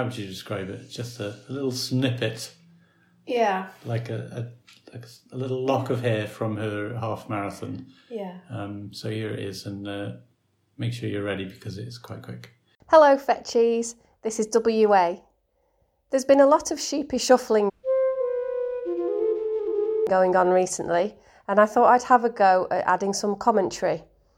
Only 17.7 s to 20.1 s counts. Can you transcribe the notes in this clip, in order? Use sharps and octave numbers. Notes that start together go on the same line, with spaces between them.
C5
B4
F4
F4
G#4
A4
A4
A4
G#4
F4
G#4
A4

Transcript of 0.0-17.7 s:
would you describe it? Just a, a little snippet, Yeah, like a, a like a little lock of hair from her half marathon. yeah. Um, so here it is, and uh, make sure you're ready because it is quite quick. Hello, Fetchies. This is WA. There's been a lot of sheepy shuffling